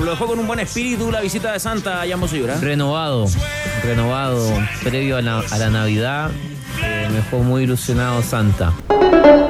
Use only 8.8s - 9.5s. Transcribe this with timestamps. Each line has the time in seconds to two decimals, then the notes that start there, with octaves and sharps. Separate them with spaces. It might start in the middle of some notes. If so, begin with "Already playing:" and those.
8.90 G#4
9.01 F#4
9.13 E4
9.24 D4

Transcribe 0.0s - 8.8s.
Lo dejó con un buen espíritu la visita de Santa Yambo Sayura. Renovado, renovado, previo a, na- a la Navidad. eh, me dejó muy ilusionado Santa.